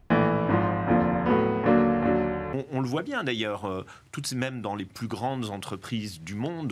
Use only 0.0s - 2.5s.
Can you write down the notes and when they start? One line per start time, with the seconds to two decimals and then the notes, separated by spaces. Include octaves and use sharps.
0.10 A#1 A2 E3
0.49 G#1 G#2 F3
0.87 F1 D#2 D3 F3
1.26 A2 F#3 B3
1.64 D#2 D3 F#3 A#3
2.02 D#2 D3 F#3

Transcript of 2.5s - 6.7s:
on, le voit bien d'ailleurs, euh, toutes même dans les plus grandes entreprises du monde,